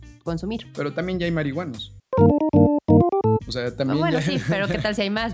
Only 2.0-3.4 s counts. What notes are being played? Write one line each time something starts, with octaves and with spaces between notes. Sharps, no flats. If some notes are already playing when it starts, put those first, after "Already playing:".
C5
G2 D#3 A#3 A#4
D4
D#4
G2 D#3 A#3 D4
G2 D#3 A#3 D#4
F4
G4
A2 A4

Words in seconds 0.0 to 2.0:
consumir. Pero también ya hay marihuanos.